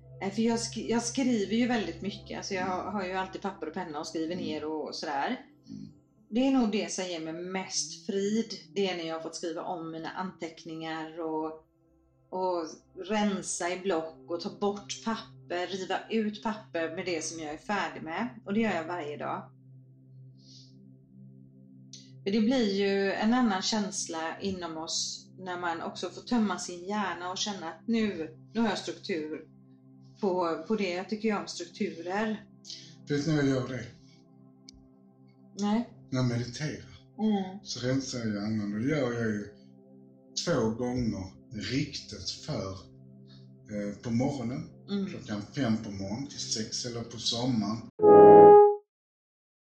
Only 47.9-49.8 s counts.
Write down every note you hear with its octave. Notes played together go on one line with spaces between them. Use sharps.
A1 G#2 E3 G#4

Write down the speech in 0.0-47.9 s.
Eh, För jag, sk- jag skriver ju väldigt mycket. Alltså jag har- ju alltid papper och penna och skriver ner och sådär. Mm. Det är nog det som ger mig mest frid. Det är när jag har fått skriva om mina anteckningar och, och rensa i block och ta bort papper, riva ut papper med det som jag är färdig med. Och det gör jag varje dag. För det blir ju en annan känsla inom oss när man också får tömma sin hjärna och känna att nu, nu har jag struktur på, på det. Jag tycker ju om strukturer. Vet ni när jag gör det? Nej. När jag mediterar Mm. så rensar jag hjärnan och det gör jag ju två gånger riktigt för eh, på morgonen Mm. klockan fem på morgonen till sex eller på sommaren.